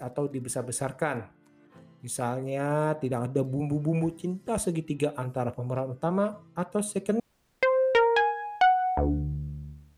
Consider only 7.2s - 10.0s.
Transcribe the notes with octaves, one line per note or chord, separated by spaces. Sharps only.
C5
A#4
G#5
F#5
D2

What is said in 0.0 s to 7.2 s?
atau dibesar-besarkan. Misalnya tidak ada bumbu-bumbu cinta segitiga antara pemeran utama atau second